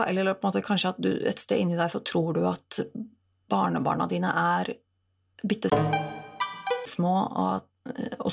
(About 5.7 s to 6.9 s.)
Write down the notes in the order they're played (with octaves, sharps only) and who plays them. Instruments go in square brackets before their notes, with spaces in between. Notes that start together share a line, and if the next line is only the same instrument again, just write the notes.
[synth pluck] A2 D#3 [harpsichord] D3
[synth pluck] G5
B5 D6 G6
B4 G5